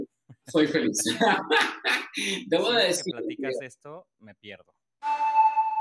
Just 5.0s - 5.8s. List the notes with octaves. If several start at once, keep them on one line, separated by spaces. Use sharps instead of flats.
A5